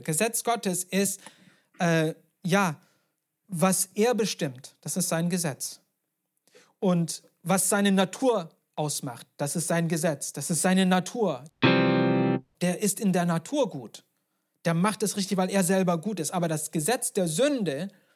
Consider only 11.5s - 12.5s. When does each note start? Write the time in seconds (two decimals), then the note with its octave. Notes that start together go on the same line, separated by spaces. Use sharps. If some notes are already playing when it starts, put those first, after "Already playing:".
11.64 C3 E3 F3 G3 C4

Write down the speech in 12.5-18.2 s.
Der ist in der Natur gut. Der macht es richtig, weil er selber gut ist. Aber das Gesetz der Sünde